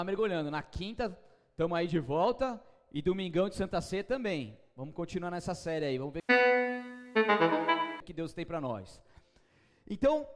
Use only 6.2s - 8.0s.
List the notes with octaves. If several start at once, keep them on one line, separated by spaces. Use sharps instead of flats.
B3
A3
G#3
E3
D#4
E4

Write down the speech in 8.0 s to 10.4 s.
o que Deus tem para nós. Então,